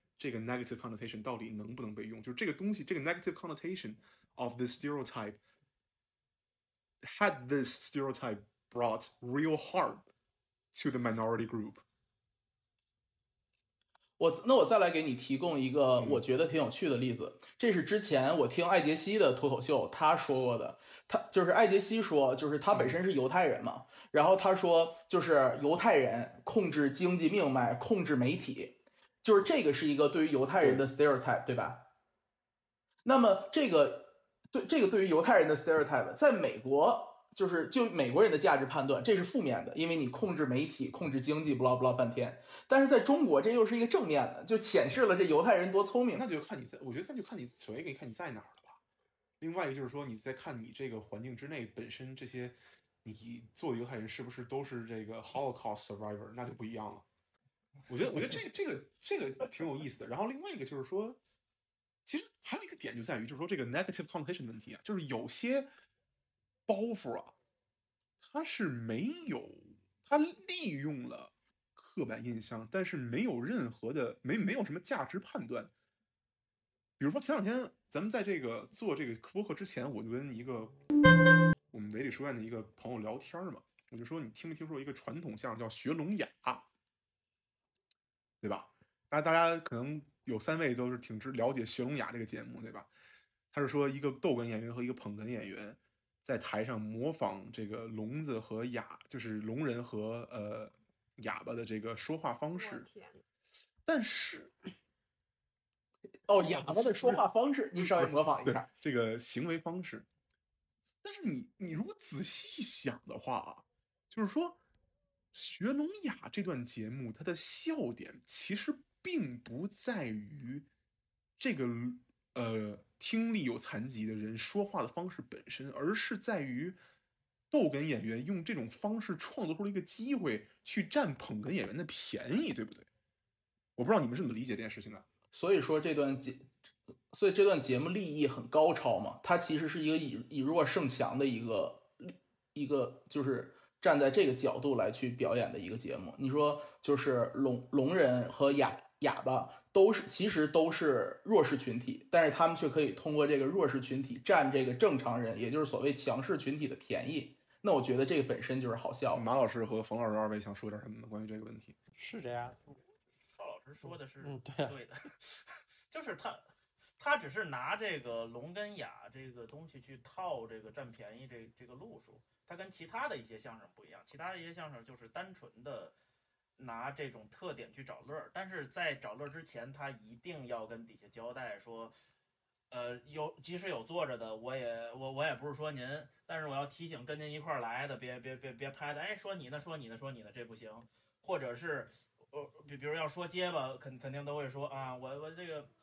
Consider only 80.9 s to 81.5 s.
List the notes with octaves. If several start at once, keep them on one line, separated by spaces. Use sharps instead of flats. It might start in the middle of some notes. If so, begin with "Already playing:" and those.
Already playing: D4
E3 C5
C5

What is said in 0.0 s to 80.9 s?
这个 negative connotation 到底能不能被用？就是这个东西，这个 negative connotation of this stereotype had this stereotype brought real harm to the minority group。我那我再来给你提供一个我觉得挺有趣的例子，这是之前我听艾杰西的脱口秀他说过的。他就是艾杰西说，就是他本身是犹太人嘛，然后他说就是犹太人控制经济命脉，控制媒体。就是这个是一个对于犹太人的 stereotype，对吧？那么这个 对这个对于犹太人的 stereotype，在美国就是就美国人的价值判断，这是负面的，因为你控制媒体、控制经济，不拉不拉半天。但是在中国，这又是一个正面的，就显示了这犹太人多聪明。那就看你在，我觉得那就看你首先可以看你在哪儿了吧。另外一个就是说，你在看你这个环境之内本身这些 你做的犹太人是不是都是这个 Holocaust survivor，那就不一样了。我觉得，我觉得这个这个这个挺有意思的。然后另外一个就是说，其实还有一个点就在于，就是说这个 negative connotation 的问题啊，就是有些 包袱啊，它是没有，它利用了刻板印象，但是没有任何的没没有什么价值判断。比如说前两天咱们在这个做这个播客之前，我就跟一个